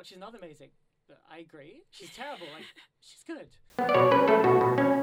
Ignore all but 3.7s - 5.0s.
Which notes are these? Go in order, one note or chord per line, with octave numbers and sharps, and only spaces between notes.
B3
D5
B2 C#5
C#4 B4
A3 A4
B2 F#4
B2
C#4